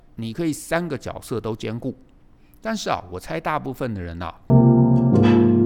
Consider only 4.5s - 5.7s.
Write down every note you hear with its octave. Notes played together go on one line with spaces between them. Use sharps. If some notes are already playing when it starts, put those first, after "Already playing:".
Already playing: C#2 C3 F3 A#3
G#2 F3 A#3 F4